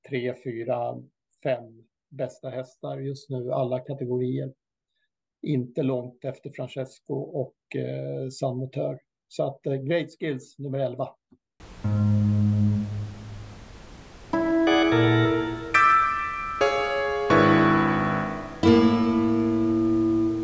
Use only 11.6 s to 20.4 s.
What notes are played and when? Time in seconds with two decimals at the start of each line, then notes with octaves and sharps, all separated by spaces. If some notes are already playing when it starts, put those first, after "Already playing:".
11.84 G#2
14.33 E4
14.67 G#4 D5 F#5
14.92 A#2 A4 A#4
15.74 D6 E6 G6 A6 B6 D7
16.61 G#4 C#5 F5
17.30 G#1 D4 E4 A#4 B4 C#6
18.63 A2 A#3 E4